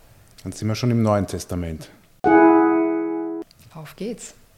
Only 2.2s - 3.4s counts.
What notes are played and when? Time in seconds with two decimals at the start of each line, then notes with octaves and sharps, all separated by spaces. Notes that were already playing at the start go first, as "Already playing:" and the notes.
2.24 E4 G#4 F#5